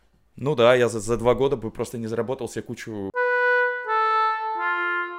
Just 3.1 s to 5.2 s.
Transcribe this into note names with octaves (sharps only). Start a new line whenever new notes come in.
B4
A4
F4